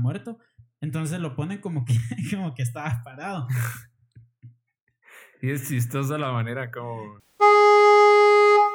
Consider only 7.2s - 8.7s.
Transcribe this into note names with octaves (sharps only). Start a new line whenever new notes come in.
G#4